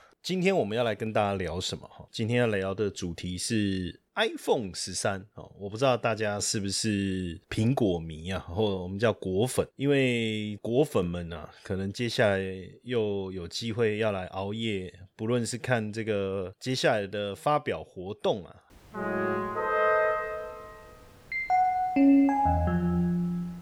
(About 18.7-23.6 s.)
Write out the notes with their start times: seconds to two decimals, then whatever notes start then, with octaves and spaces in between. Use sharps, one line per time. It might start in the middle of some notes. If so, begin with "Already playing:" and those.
18.95 A2 F#3 G#3
19.56 A4 B4 C5 D#5
21.32 C7
21.50 F#5
21.96 C#4
22.29 G#5
22.45 E2
22.67 F3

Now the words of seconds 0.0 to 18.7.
今天我们要来跟大家聊什么？哈，今天要聊的主题是 iPhone 十三。哦，我不知道大家是不是苹果迷啊，或者我们叫果粉。因为果粉们啊，可能接下来又有机会要来熬夜，不论是看这个接下来的发表活动啊。